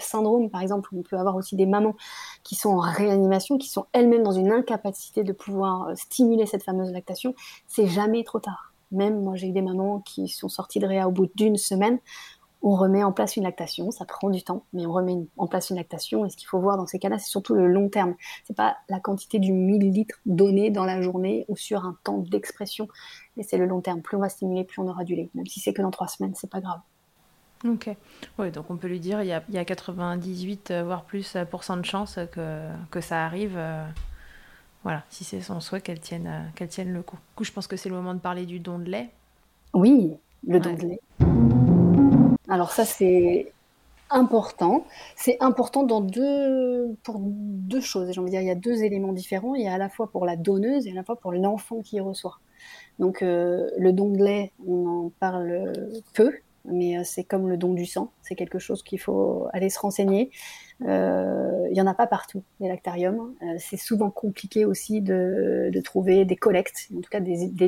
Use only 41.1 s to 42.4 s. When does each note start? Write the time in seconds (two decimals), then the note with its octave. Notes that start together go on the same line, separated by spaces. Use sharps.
41.20 D#2 C3 E3 F3
41.35 A#3
41.51 B2
41.67 G2 F3
41.97 C#4
42.12 C#3 E3 A#3 C4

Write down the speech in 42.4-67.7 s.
Alors ça, c'est important. C'est important dans deux, pour deux choses. J'ai envie de dire, il y a deux éléments différents. Il y a à la fois pour la donneuse et à la fois pour l'enfant qui reçoit. Donc, euh, le don de lait, on en parle peu, mais euh, c'est comme le don du sang. C'est quelque chose qu'il faut aller se renseigner. Euh, il y en a pas partout, les lactariums. Euh, c'est souvent compliqué aussi de, de, trouver des collectes, en tout cas des, des